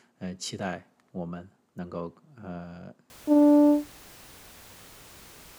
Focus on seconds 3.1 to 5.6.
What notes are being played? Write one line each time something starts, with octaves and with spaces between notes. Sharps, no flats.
D4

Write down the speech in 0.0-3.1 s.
呃，期待我们能够呃